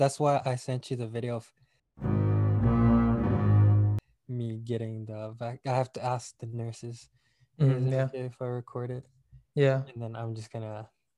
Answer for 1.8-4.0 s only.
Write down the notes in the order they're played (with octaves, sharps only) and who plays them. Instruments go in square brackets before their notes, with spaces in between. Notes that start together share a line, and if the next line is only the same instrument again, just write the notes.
[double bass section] G#1 G#2
A#1 A#2
G#1 G#2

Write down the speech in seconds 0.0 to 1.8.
That's why I sent you the video of